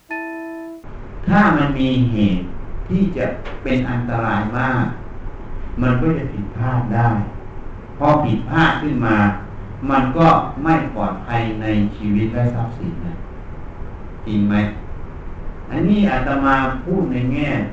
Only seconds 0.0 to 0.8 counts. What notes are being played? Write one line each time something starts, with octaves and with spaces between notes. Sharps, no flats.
E4 A5 A6 D#7